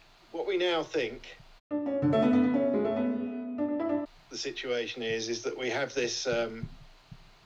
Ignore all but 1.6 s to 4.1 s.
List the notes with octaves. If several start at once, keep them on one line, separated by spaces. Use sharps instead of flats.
D4
C#4
D3
A3
B3
B3
B3
C#4
G#3
A3
B3
D4
D4
E4
D4